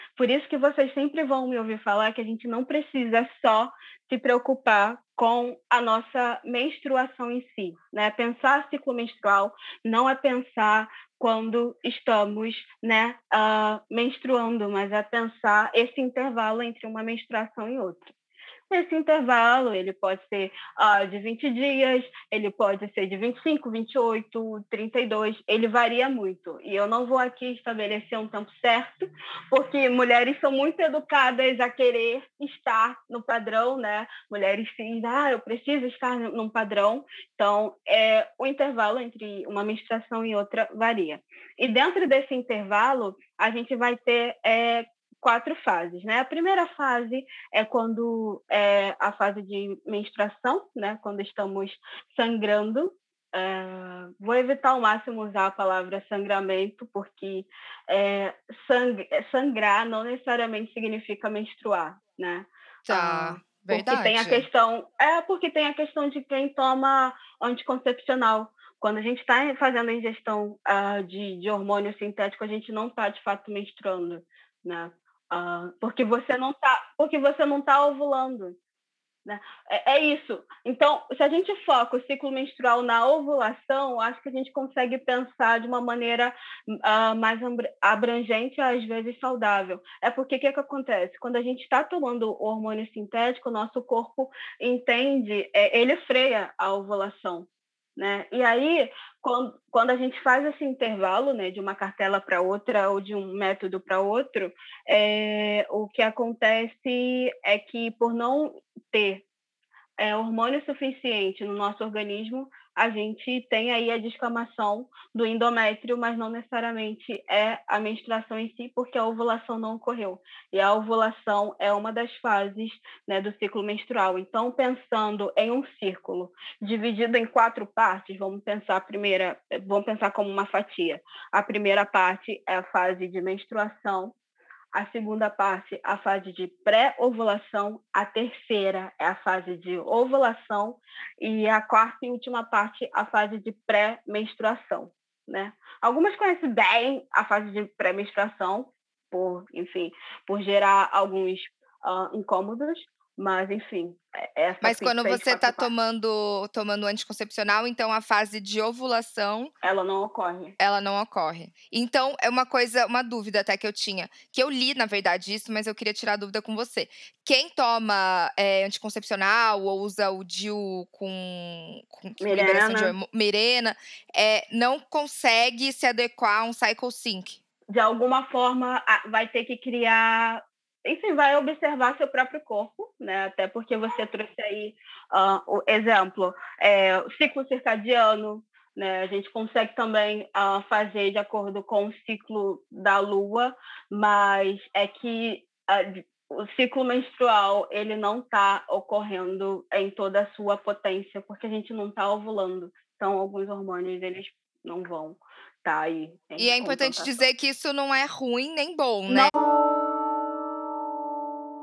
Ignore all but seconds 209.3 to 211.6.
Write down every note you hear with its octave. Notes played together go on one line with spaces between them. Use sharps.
D4 D#4 A4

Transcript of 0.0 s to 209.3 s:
Por isso que vocês sempre vão me ouvir falar que a gente não precisa só se preocupar com a nossa menstruação em si, né? Pensar ciclo menstrual não é pensar quando estamos né, uh, menstruando, mas a pensar esse intervalo entre uma menstruação e outra. Esse intervalo, ele pode ser uh, de 20 dias, ele pode ser de 25, 28, 32, ele varia muito. E eu não vou aqui estabelecer um tempo certo, porque mulheres são muito educadas a querer estar no padrão, né? Mulheres sim, ah, eu preciso estar num padrão. Então, é, o intervalo entre uma menstruação e outra varia. E dentro desse intervalo, a gente vai ter é, quatro fases, né? A primeira fase é quando é a fase de menstruação, né? Quando estamos sangrando. É, vou evitar ao máximo usar a palavra sangramento, porque é, sang sangrar não necessariamente significa menstruar, né? Tá. Ah, Verdade. Porque tem a questão, é porque tem a questão de quem toma anticoncepcional. Quando a gente está fazendo a ingestão uh, de, de hormônio sintético, a gente não está de fato menstruando, né? Uh, porque você não está porque você não tá ovulando né? é, é, isso. Então se a gente foca o ciclo menstrual na ovulação acho que a gente consegue pensar de uma maneira uh, mais abrangente às vezes saudável. É porque o que, que acontece? Quando a gente está tomando hormônio sintético o nosso corpo entende é, ele freia a ovulação né? E aí, quando, quando a gente faz esse intervalo né, de uma cartela para outra ou de um método para outro, é, o que acontece é que, por não ter é, hormônio suficiente no nosso organismo, a gente tem aí a descamação do endométrio, mas não necessariamente é a menstruação em si, porque a ovulação não ocorreu. E a ovulação é uma das fases né, do ciclo menstrual. Então, pensando em um círculo dividido em quatro partes, vamos pensar a primeira, vamos pensar como uma fatia. A primeira parte é a fase de menstruação, a segunda parte, a fase de pré-ovulação, a terceira é a fase de ovulação e a quarta e última parte, a fase de pré-menstruação, né? Algumas conhecem bem a fase de pré-menstruação, por, enfim, por gerar alguns uh, incômodos, mas, enfim. É, essa Mas quando você está tomando, tomando anticoncepcional, então a fase de ovulação. Ela não ocorre. Ela não ocorre. Então, é uma coisa, uma dúvida até que eu tinha. Que eu li, na verdade, isso, mas eu queria tirar a dúvida com você. Quem toma é, anticoncepcional ou usa o DIU com, com Mirena, de Mirena é, não consegue se adequar a um cycle sync. De alguma forma, vai ter que criar enfim, vai observar seu próprio corpo, né? Até porque você trouxe aí uh, o exemplo, é, o ciclo circadiano, né? A gente consegue também uh, fazer de acordo com o ciclo da lua, mas é que uh, o ciclo menstrual ele não está ocorrendo em toda a sua potência, porque a gente não está ovulando. Então, alguns hormônios eles não vão tá aí. E é importante dizer que isso não é ruim nem bom, né?